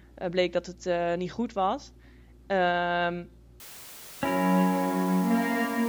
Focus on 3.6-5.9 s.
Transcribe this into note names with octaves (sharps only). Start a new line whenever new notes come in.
F#3 C#4 E4 A#4
A#3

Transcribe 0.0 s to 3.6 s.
bleek dat het niet goed was. Ehm